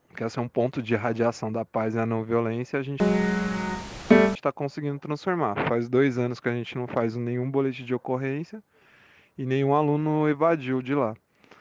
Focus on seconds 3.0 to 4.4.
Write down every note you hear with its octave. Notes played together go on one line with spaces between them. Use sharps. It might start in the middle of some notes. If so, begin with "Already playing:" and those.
Already playing: F#3 G#3
G3 A3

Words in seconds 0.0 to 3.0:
que ia ser um ponto de radiação da paz e a não violência, a gente